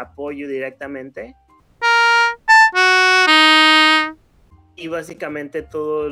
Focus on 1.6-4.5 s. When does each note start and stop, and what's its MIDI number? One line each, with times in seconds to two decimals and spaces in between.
1.83 2.27 70
2.49 2.65 81
2.75 3.26 66
3.27 4.07 63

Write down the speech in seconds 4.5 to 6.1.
y básicamente todos